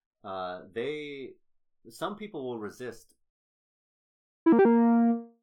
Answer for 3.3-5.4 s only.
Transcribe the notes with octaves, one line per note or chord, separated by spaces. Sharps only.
E4
A#3
G4
A#3